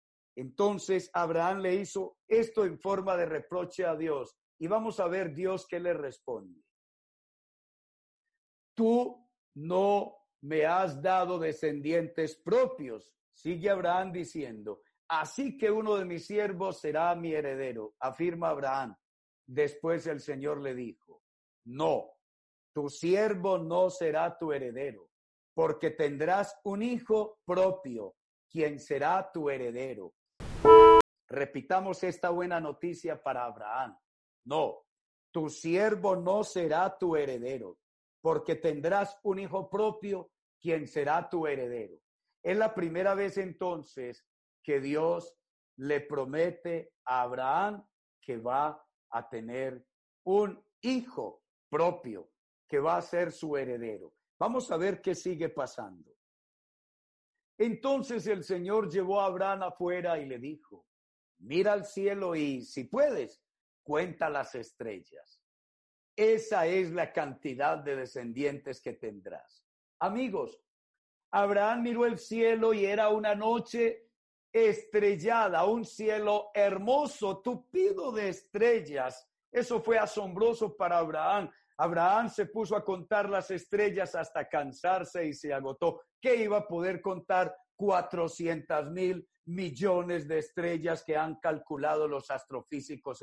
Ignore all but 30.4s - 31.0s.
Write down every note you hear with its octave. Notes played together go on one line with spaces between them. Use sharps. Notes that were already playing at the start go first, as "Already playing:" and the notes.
E4 A4